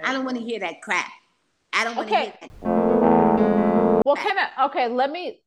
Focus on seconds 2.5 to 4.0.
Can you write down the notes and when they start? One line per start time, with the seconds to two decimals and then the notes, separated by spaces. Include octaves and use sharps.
2.65 F2 A3
2.76 A#3
2.89 B3
3.01 E2 A3
3.19 G#3
3.38 F2 G#3
3.57 A3
3.75 A#3